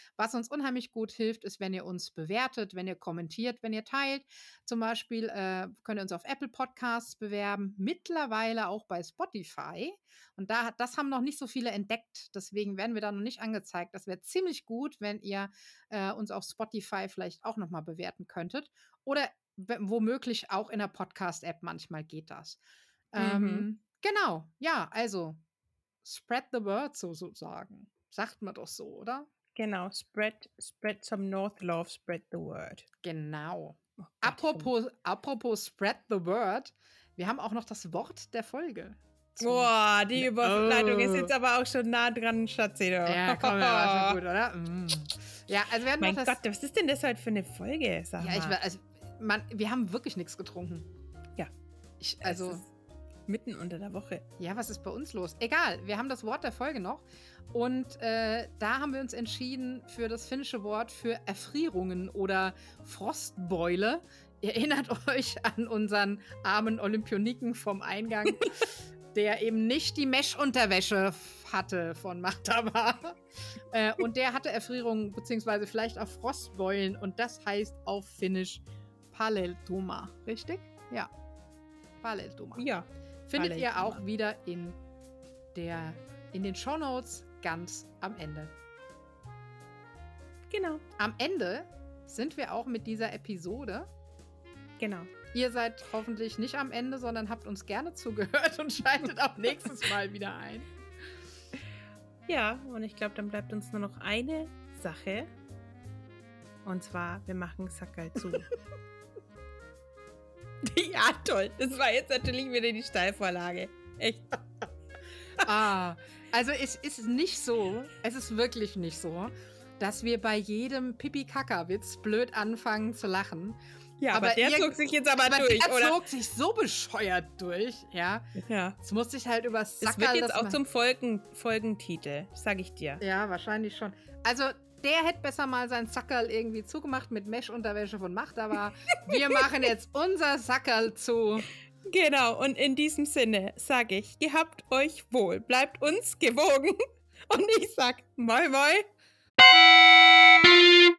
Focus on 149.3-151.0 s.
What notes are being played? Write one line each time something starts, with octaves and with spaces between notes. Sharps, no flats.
C5 F#5
E4
F4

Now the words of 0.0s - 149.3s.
Was uns unheimlich gut hilft, ist, wenn ihr uns bewertet, wenn ihr kommentiert, wenn ihr teilt. Zum Beispiel äh, könnt ihr uns auf Apple Podcasts bewerben, mittlerweile auch bei Spotify. Und da, das haben noch nicht so viele entdeckt. Deswegen werden wir da noch nicht angezeigt. Das wäre ziemlich gut, wenn ihr äh, uns auf Spotify vielleicht auch nochmal bewerten könntet. Oder womöglich auch in der Podcast-App. Manchmal geht das. Mhm. Ähm, genau, ja, also spread the word sozusagen. Sagt man doch so, oder? Genau, spread, spread some North Love, spread the word. Genau. Oh apropos, apropos spread the word, wir haben auch noch das Wort der Folge. Boah, die Überleitung oh. ist jetzt aber auch schon nah dran, Schatzi. Ja, komm, ja, schon gut, oder? Mm. Ja, also wir haben mein Gott, was ist denn das heute für eine Folge? Sag ja, ich, also, man, wir haben wirklich nichts getrunken. Ja. Ich, also, Mitten unter der Woche. Ja, was ist bei uns los? Egal, wir haben das Wort der Folge noch. Und äh, da haben wir uns entschieden für das finnische Wort für Erfrierungen oder Frostbeule. Ihr erinnert euch an unseren armen Olympioniken vom Eingang, der eben nicht die Mesh-Unterwäsche hatte von Machtaba. äh, und der hatte Erfrierungen, beziehungsweise vielleicht auch Frostbeulen. Und das heißt auf Finnisch Paleltuma. Richtig? Ja. Paleltuma. Ja. Findet ihr auch wieder in, der, in den Shownotes ganz am Ende. Genau. Am Ende sind wir auch mit dieser Episode. Genau. Ihr seid hoffentlich nicht am Ende, sondern habt uns gerne zugehört und schaltet auch nächstes Mal wieder ein. Ja, und ich glaube, dann bleibt uns nur noch eine Sache. Und zwar, wir machen Sackerl zu. Ja, toll. Das war jetzt natürlich wieder die Steilvorlage. Echt. ah, also es ist nicht so, es ist wirklich nicht so, dass wir bei jedem Pipi-Kaka-Witz blöd anfangen zu lachen. Ja, aber, aber der zog sich jetzt aber, aber durch, der oder? zog sich so bescheuert durch, ja. Ja. Jetzt musste ich halt übers Sackerl... Das wird jetzt auch zum Folgen, Folgentitel, sag ich dir. Ja, wahrscheinlich schon. Also, der hätte besser mal sein Sackerl irgendwie zugemacht mit Mesh-Unterwäsche von Macht, aber wir machen jetzt unser Sackerl zu. Genau, und in diesem Sinne sage ich, gehabt euch wohl, bleibt uns gewogen. Und ich sag moi moi.